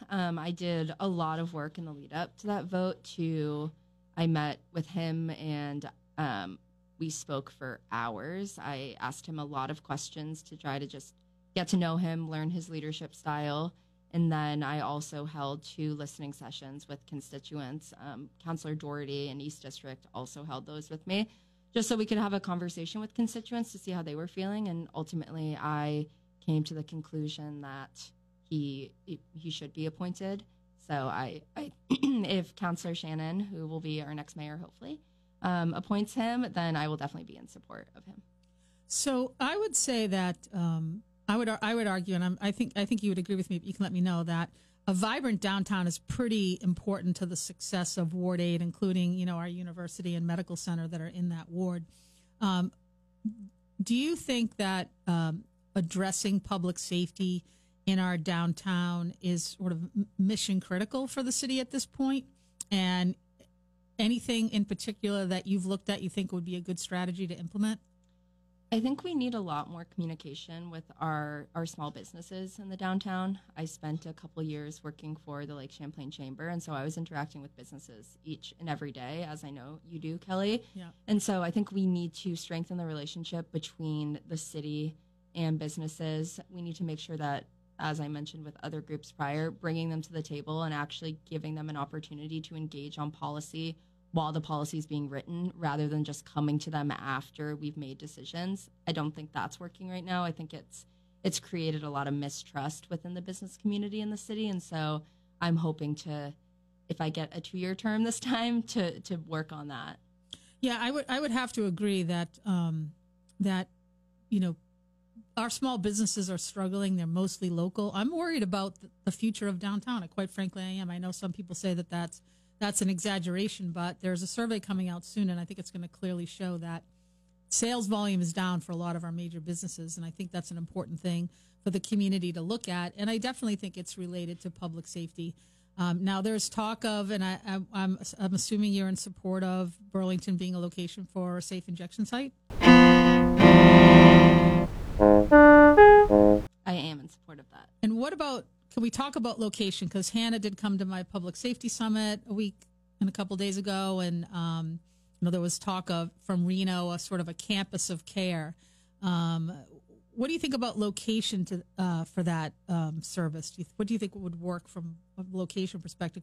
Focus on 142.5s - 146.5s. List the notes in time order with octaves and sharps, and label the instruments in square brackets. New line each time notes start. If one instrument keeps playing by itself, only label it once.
[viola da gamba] F3 B3
E2 F3 G3
[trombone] G#2
D4
G#4
G#2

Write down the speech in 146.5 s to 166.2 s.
I am in support of that. And what about can we talk about location? Because Hannah did come to my public safety summit a week and a couple days ago, and um, you know there was talk of from Reno a sort of a campus of care. Um, what do you think about location to uh, for that um, service? Do you, what do you think would work from a location perspective?